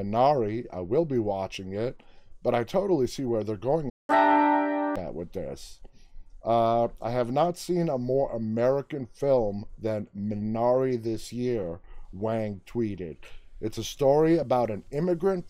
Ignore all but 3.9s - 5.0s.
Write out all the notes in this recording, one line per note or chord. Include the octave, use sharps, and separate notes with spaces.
D4 G4 E5 A#5